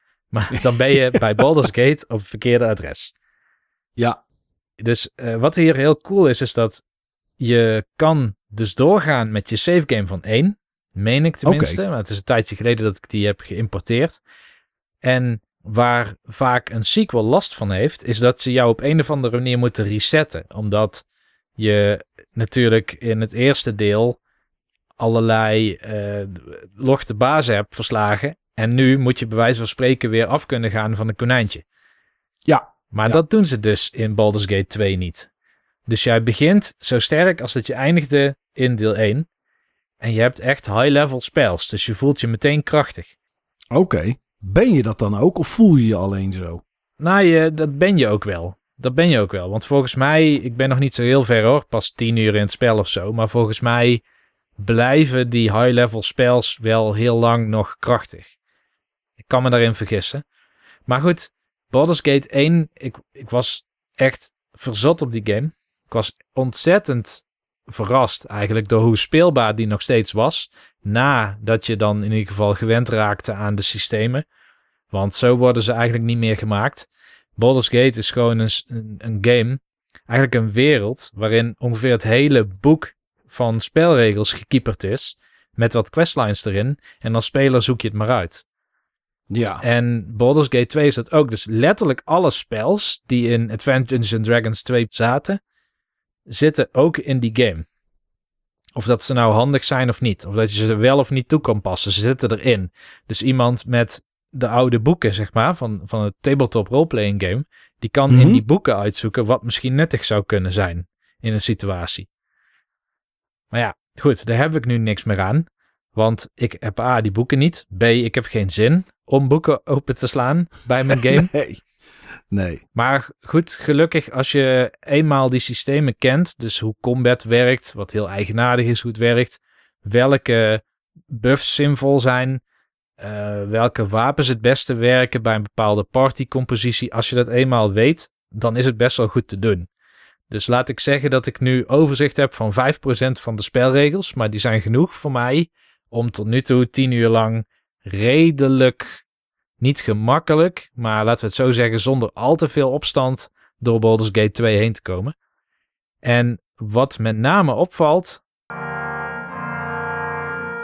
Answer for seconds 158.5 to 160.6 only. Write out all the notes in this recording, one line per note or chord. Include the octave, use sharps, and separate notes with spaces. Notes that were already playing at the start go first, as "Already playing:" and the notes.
Already playing: D#2 D3 F3 A#3 A#4
F2 D3 F3 A#3 C5
A#4